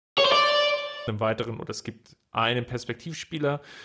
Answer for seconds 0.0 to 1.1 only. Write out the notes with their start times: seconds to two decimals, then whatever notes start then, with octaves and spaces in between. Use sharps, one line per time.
0.19 C#5
0.25 C5
0.32 D5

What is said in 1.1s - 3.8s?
einen weiteren oder es gibt einen Perspektivspieler,